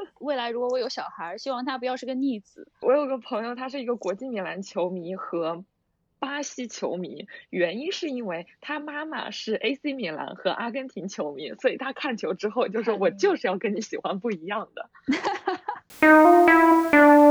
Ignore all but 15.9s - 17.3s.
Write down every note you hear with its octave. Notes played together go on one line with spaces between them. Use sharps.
D#4
F4
E4
D4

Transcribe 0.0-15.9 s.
未来如果我有小孩儿，希望他不要是个逆子。我有个朋友，他是一个国际米兰球迷和 巴西球迷，原因是因为他妈妈是 AC 米兰和阿根廷球迷，所以他看球之后就说：“我就是要跟你喜欢不一样的。